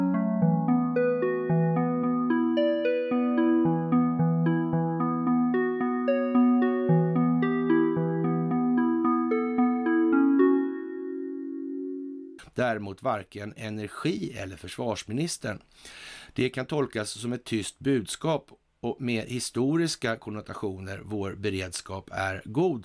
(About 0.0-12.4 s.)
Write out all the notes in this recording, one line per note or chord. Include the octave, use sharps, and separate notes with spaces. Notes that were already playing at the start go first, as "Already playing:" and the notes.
Already playing: F#3 C#4
A3
E3
B3
B4
F#4
E3
B3
B3
E4
D5
B4
B3
E4
E3
B3
E3
E4
E3
B3
B3
F#4
B3
C#5
B3
F#4
E3
B3
G4
E4
E3
B3
B3
E4
B3
A4
B3
E4
C#4
F#4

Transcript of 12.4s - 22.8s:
däremot varken energi eller försvarsministern. Det kan tolkas som ett tyst budskap och med historiska konnotationer, vår beredskap är god,